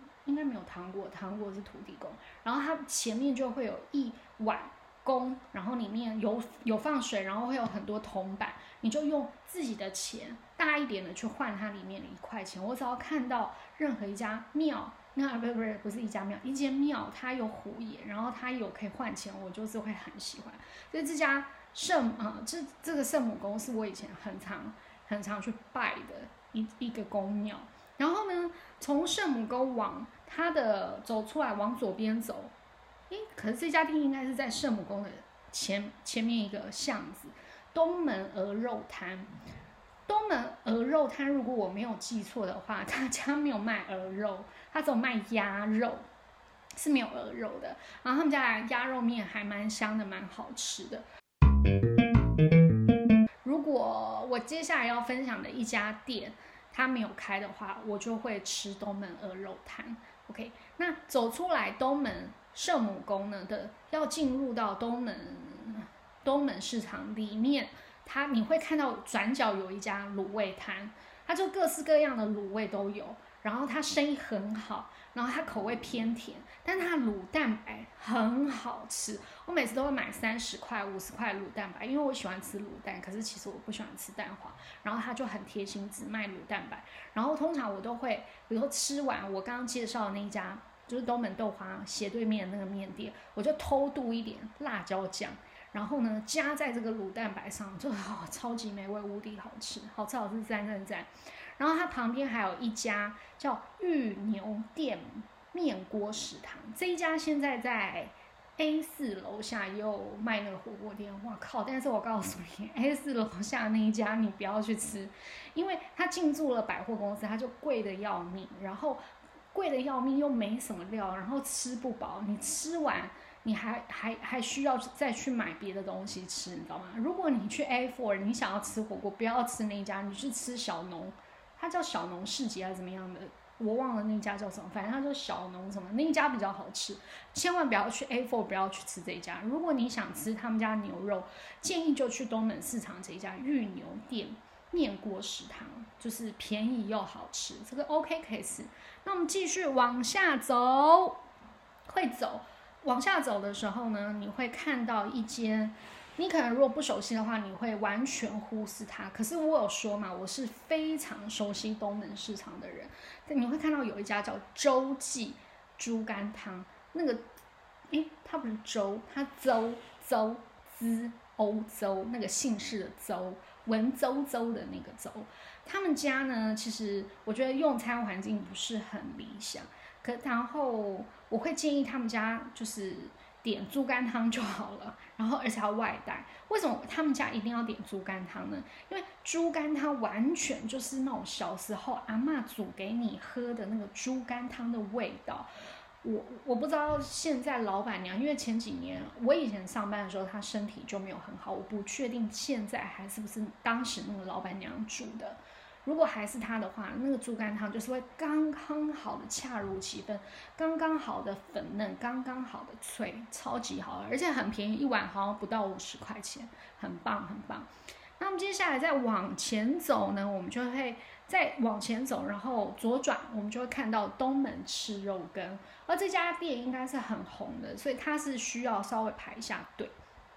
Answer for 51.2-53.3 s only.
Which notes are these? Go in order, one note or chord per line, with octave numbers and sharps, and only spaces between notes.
C#2
G2
A#2
A#3
A#1
D#3
E3
A2
A#3
A3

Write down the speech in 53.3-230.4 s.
如果我接下来要分享的一家店，它没有开的话，我就会吃东门鹅肉摊。OK，那走出来东门圣母宫呢的，要进入到东门 东门市场里面，它你会看到转角有一家卤味摊。它就各式各样的卤味都有，然后它生意很好，然后它口味偏甜，但它卤蛋白很好吃。我每次都会买三十块、五十块卤蛋白，因为我喜欢吃卤蛋，可是其实我不喜欢吃蛋黄。然后它就很贴心，只卖卤蛋白。然后通常我都会，比如说吃完我刚刚介绍的那一家，就是东门豆花斜对面那个面店，我就偷渡一点辣椒酱。然后呢，加在这个卤蛋白上，就 好超级美味，无敌好吃，好吃好吃赞赞赞。然后它旁边还有一家叫玉牛店面锅食堂，这一家现在在 A 四楼下也有卖那个火锅店。哇靠！但是我告诉你，A 四楼下那一家你不要去吃，因为它进驻了百货公司，它就贵的要命，然后贵的要命又没什么料，然后吃不饱，你吃完。你还还还需要再去买别的东西吃，你知道吗？如果你去 A Four，你想要吃火锅，不要吃那一家，你去吃小农，它叫小农市集还是怎么样的，我忘了那家叫什么，反正它叫小农什么，那一家比较好吃，千万不要去 A Four，不要去吃这一家。如果你想吃他们家牛肉，建议就去东门市场这一家玉牛店面锅食堂，就是便宜又好吃，这个 OK 可以吃。那我们继续往下走，会走。往下走的时候呢，你会看到一间，你可能如果不熟悉的话，你会完全忽视它。可是我有说嘛，我是非常熟悉东门市场的人。你会看到有一家叫周记猪肝汤，那个，诶，它不是周，它周周滋欧洲那个姓氏的周，文绉绉的那个周。他们家呢，其实我觉得用餐环境不是很理想。可然后我会建议他们家就是点猪肝汤就好了， 然后而且要外带。为什么他们家一定要点猪肝汤呢？因为猪肝汤完全就是那种小时候阿妈煮给你喝的那个猪肝汤的味道。我我不知道现在老板娘，因为前几年我以前上班的时候，她身体就没有很好，我不确定现在还是不是当时那个老板娘煮的。如果还是她的话，那个猪肝汤就是会刚刚好的恰如其分，刚刚好的粉嫩，刚刚好的脆，超级好，而且很便宜，一碗好像不到五十块钱，很棒很棒。那么接下来再往前走呢，我们就会再往前走，然后左转，我们就会看到东门吃肉羹，而这家店应该是很红的，所以它是需要稍微排一下队。